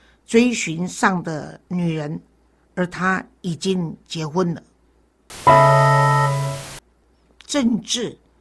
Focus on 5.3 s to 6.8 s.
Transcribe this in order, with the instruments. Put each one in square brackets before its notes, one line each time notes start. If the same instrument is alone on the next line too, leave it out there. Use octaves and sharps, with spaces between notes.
[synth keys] C#3 [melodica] A4 D#5 [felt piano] E5 B5